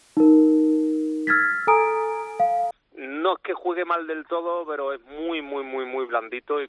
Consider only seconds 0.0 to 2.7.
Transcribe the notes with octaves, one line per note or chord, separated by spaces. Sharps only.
D#4 A#4
E6 F6 G#6 A6 B6
A4 G#5 A#5 D#6 D7
F5